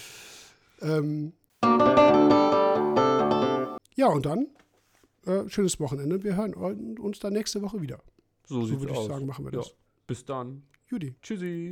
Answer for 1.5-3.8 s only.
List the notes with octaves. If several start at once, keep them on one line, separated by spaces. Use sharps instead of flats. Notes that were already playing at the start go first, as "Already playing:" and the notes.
D2 A#3
D4
C3
D4
D2
A4
G3 A4
G3
D2
C3 A4
D2
A4
C3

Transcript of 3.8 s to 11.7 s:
ja, und dann äh, schönes Wochenende. Wir hören uns dann nächste Woche wieder. So, so würde ich aus. sagen, machen wir das. Ja. Bis dann. Judy. Tschüssi.